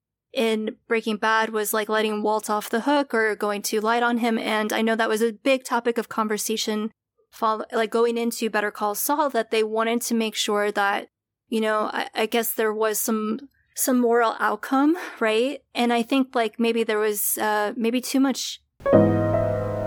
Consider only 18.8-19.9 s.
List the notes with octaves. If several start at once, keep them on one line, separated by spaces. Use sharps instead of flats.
C#5
G#2 E3 B3 D#5
E5